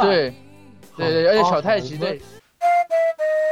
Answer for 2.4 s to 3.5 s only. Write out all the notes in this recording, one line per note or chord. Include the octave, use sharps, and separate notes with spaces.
F5
E5
D#5